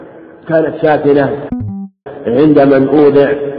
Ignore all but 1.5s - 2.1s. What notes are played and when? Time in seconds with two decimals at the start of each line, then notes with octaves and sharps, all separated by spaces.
1.52 B3
1.60 G#2
1.68 G3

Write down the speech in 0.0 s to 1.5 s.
كانت ساكنة